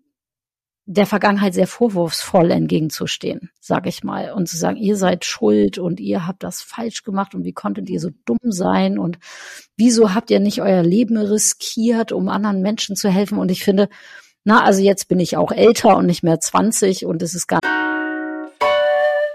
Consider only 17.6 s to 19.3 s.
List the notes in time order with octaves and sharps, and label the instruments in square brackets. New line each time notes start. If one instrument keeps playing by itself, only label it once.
[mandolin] C#4 D#4 F#4
[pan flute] D5 [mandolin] F#5 B5 C#6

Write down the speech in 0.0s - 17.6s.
der Vergangenheit sehr vorwurfsvoll entgegenzustehen, sage ich mal, und zu sagen, ihr seid schuld und ihr habt das falsch gemacht und wie konntet ihr so dumm sein und wieso habt ihr nicht euer Leben riskiert, um anderen Menschen zu helfen? Und ich finde, na, also jetzt bin ich auch älter und nicht mehr 20 und es ist gar